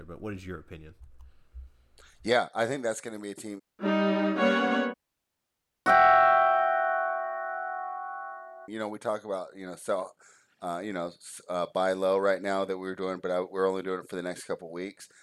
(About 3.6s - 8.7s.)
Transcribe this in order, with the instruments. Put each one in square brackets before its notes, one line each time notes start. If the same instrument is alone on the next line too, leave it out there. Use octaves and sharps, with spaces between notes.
[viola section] G3 D#4
G3 A#3 B3 C#4 C#5 F#5
[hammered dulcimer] F#4 E5 G5